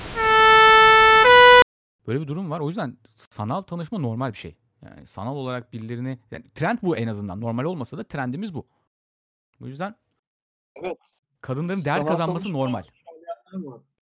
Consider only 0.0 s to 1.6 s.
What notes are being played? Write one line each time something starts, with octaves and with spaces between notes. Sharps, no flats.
A4
B4